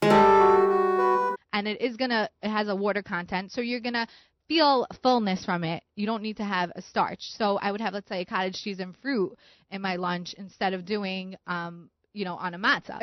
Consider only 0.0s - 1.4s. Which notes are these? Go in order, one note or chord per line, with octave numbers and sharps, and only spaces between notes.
G#3
G3 A4
F#4
F#4
B4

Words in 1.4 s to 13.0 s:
and it is gonna, it has a water content, so you're gonna feel fullness from it. You don't need to have a starch. So I would have, let's say, a cottage cheese and fruit in my lunch instead of doing, um, you know, on a matzah.